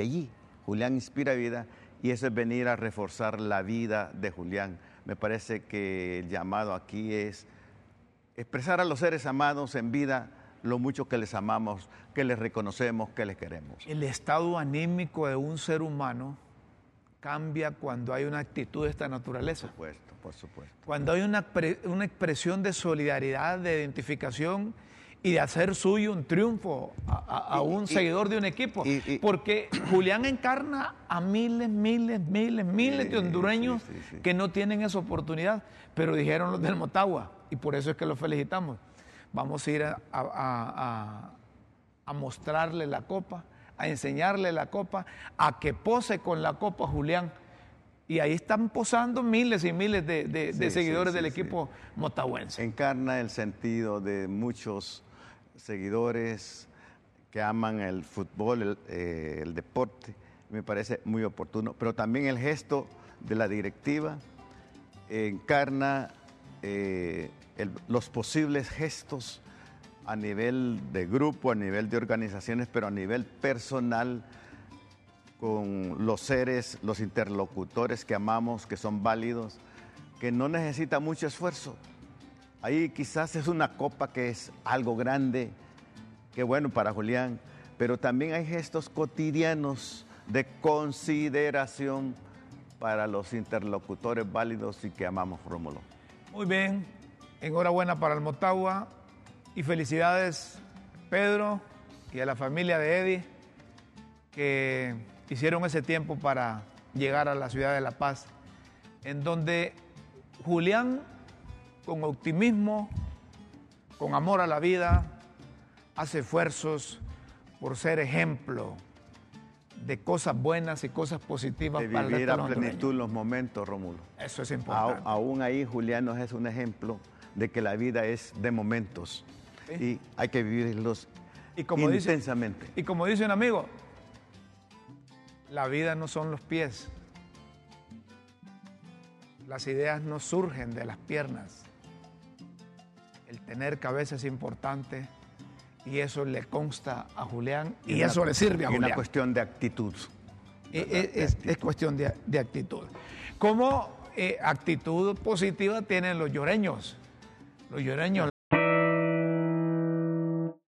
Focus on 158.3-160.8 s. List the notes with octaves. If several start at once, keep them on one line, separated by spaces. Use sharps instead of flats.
E3 D#4 B4 D5 E5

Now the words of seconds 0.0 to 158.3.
allí, Julián inspira vida y eso es venir a reforzar la vida de Julián. Me parece que el llamado aquí es expresar a los seres amados en vida lo mucho que les amamos, que les reconocemos, que les queremos. El estado anímico de un ser humano cambia cuando hay una actitud de esta naturaleza. Por supuesto, por supuesto. Cuando hay una, una expresión de solidaridad, de identificación y de hacer suyo un triunfo a, a- a Y- un y- seguidor de un equipo. y- Porque Julián encarna a miles, miles, miles, miles de hondureños sí, sí, sí. que no tienen esa oportunidad, pero dijeron los del Motagua y por eso es que los felicitamos. Vamos a ir a, mostrarle la copa, a enseñarle la copa, a que pose con la copa Julián. Y ahí están posando miles y miles de, de- de Sí, seguidores sí, sí, del equipo motahuense. Encarna el sentido de muchos seguidores que aman el fútbol, el, eh, el deporte. Me parece muy oportuno. Pero también el gesto de la directiva encarna eh, los posibles gestos a nivel de grupo, a nivel de organizaciones, pero a nivel personal con los seres, los interlocutores que amamos, que son válidos, que no necesita mucho esfuerzo. Ahí quizás es una copa que es algo grande, que bueno para Julián, pero también hay gestos cotidianos de consideración para los interlocutores válidos y que amamos, Rómulo. Muy bien, enhorabuena para el Motagua y felicidades Pedro y a la familia de Eddie que hicieron ese tiempo para llegar a la ciudad de La Paz, en donde Julián, con optimismo, con amor a la vida, hace esfuerzos por ser ejemplo de cosas buenas y cosas positivas De para vivir a plenitud los momentos, Rómulo. Eso es importante. aún ahí Julián nos es un ejemplo de que la vida es de momentos Sí. y hay que vivirlos. Y como dice- intensamente. Y como dice un amigo, la vida no son los pies. Las ideas no surgen de las piernas. El tener cabeza es importante y eso le consta a Julián y, una- eso le sirve a y una Julián. cuestión de actitud. Eh, eh, es, actitud. es cuestión de, de actitud. ¿Cómo eh, actitud positiva tienen los lloreños? Los lloreños,